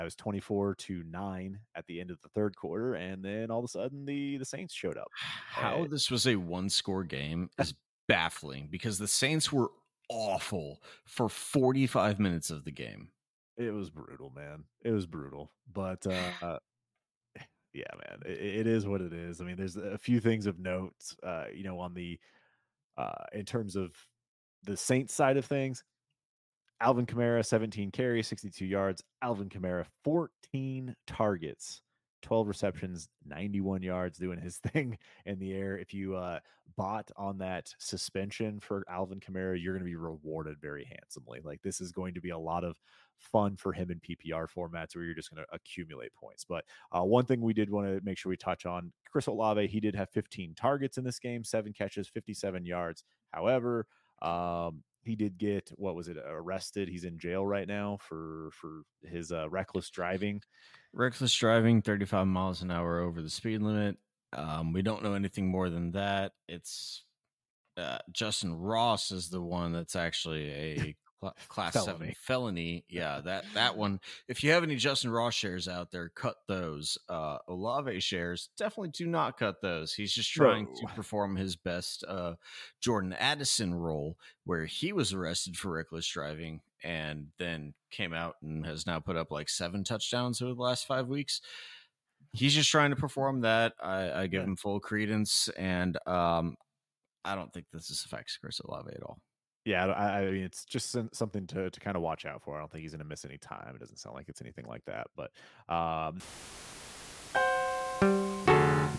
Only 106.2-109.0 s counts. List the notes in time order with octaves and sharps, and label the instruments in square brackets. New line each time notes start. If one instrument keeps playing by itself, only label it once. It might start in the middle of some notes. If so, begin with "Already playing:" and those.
[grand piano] C5 F#5 G6
[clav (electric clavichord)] G3
[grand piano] F1 D3 G#4 [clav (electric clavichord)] F#4 A4